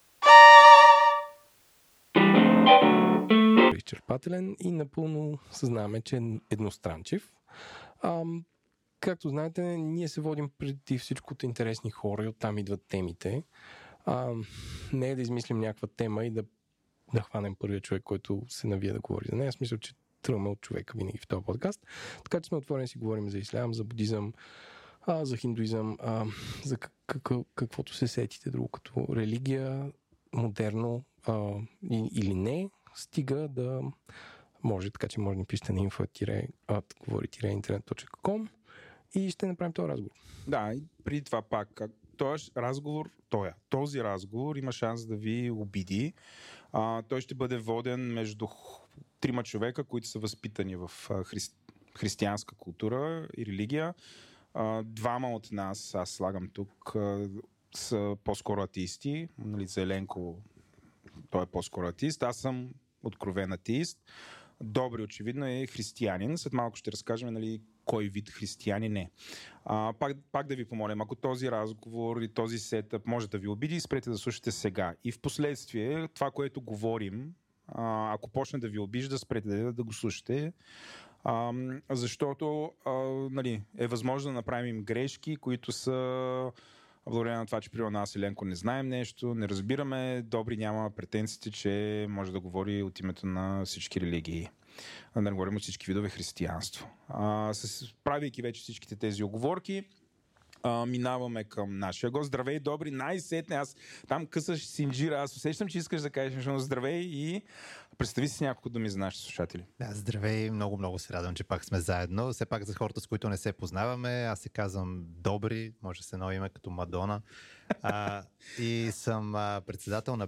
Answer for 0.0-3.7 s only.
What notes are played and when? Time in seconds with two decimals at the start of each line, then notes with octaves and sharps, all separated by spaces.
0.23 D5 A#5
2.16 E3 G3
2.33 F2 G#2 D3 F3 A3 C4
2.66 B4 D5 D#5 F5 G5 C6
2.81 B1 D3 F#3 A3
3.30 A3
3.57 A#3 F4 G4 A4 B4 C5